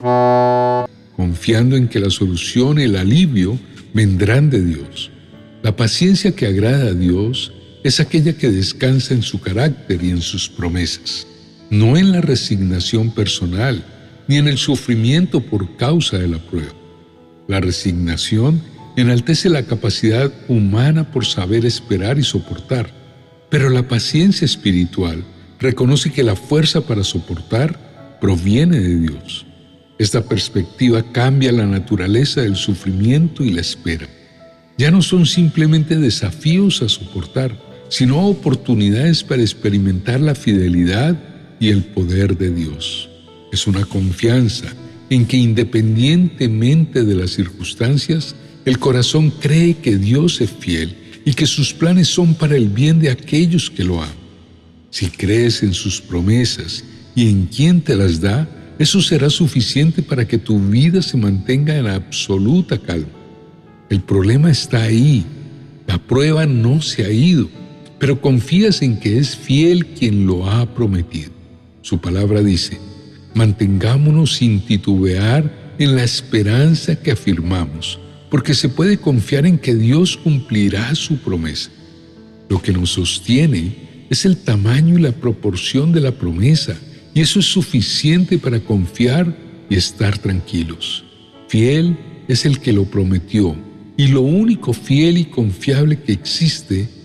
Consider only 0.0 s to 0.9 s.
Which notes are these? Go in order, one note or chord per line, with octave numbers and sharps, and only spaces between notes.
B2